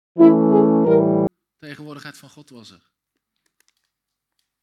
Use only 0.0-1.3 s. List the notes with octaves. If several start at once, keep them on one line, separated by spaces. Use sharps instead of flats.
E3 A3 C#4 E4
G#4
A2 E3 G3 A#4